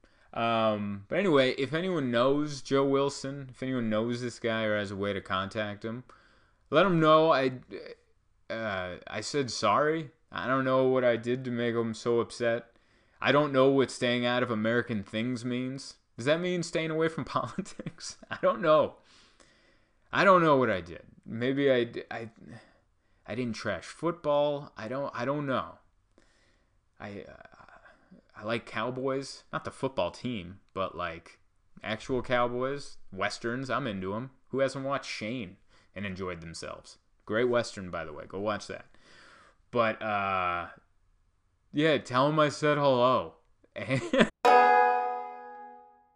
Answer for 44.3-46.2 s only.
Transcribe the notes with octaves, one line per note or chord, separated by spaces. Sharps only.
B3 G#4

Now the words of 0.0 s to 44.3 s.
Um, but anyway, if anyone knows Joe Wilson, if anyone knows this guy or has a way to contact him, let him know I uh, I said sorry. I don't know what I did to make him so upset. I don't know what staying out of American things means. Does that mean staying away from politics? I don't know. I don't know what I did. Maybe I, I, I didn't trash football. I don't I don't know. I uh, I like Cowboys, not the football team, but like actual Cowboys, westerns. I'm into them. Who hasn't watched Shane and enjoyed themselves? Great western, by the way. Go watch that. But uh, yeah, tell him I said hello.